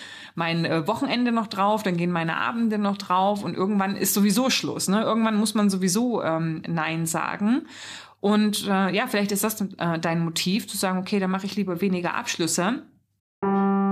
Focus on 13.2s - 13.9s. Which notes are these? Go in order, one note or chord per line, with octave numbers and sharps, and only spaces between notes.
G3